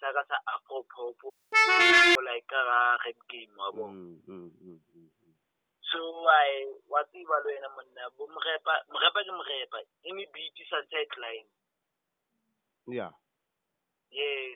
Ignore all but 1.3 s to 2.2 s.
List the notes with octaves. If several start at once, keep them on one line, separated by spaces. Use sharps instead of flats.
A4
F#4
F4
F4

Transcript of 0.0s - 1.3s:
sa ka sa afro pop